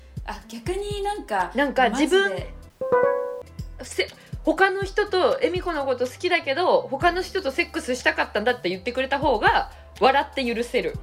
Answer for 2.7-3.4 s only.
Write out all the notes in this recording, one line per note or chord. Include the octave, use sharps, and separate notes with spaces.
C5
B4
C#5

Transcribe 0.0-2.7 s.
あ逆になんかなんか自分